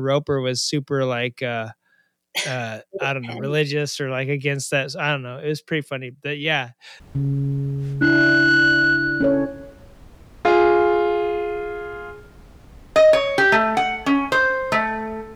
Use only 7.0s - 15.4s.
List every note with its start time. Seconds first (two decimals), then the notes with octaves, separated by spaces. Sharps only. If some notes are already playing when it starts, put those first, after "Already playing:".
7.15 C#3
8.01 D4 E4 F#6
9.21 C#4 A4 C#5
10.45 F4 G#4
12.96 D#5
13.13 C#5
13.38 G4
13.52 A3
13.77 F#5
14.06 C#4
14.32 C5
14.72 A3